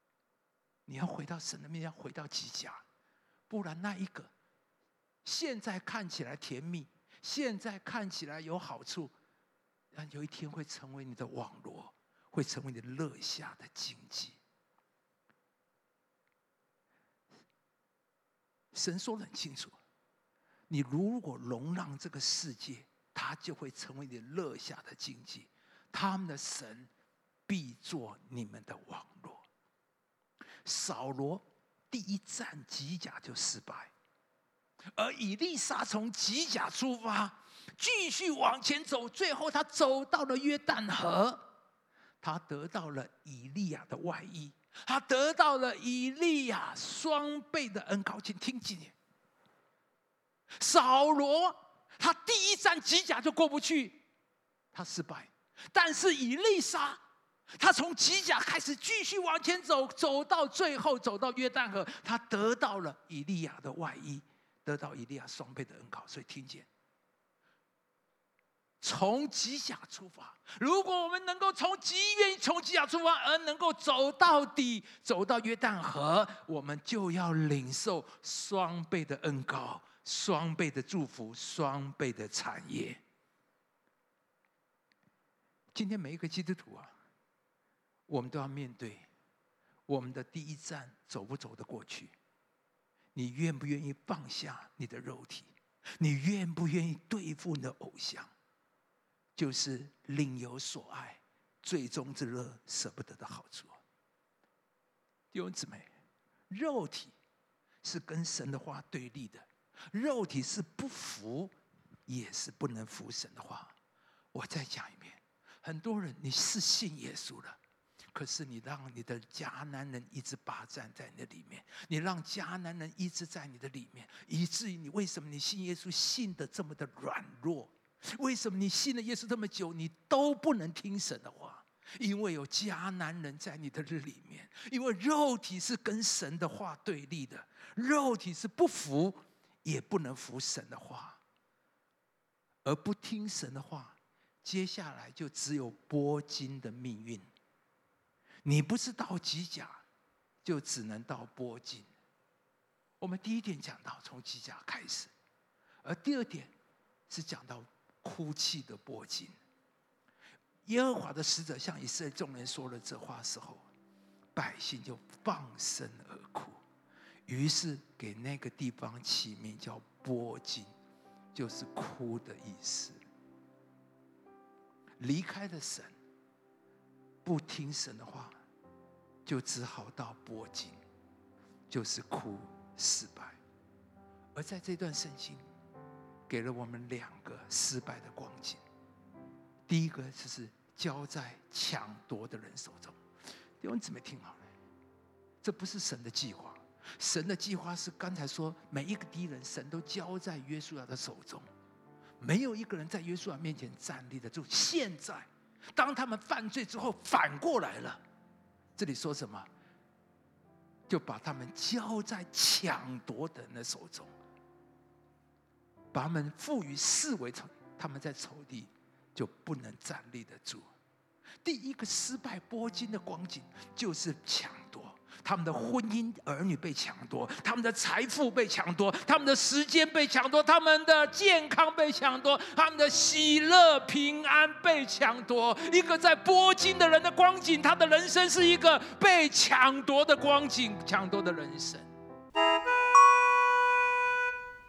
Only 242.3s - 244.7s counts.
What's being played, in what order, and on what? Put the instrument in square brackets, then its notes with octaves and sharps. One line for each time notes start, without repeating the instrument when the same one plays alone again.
[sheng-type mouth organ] E4 G#4 A#5
B4
[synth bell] C#6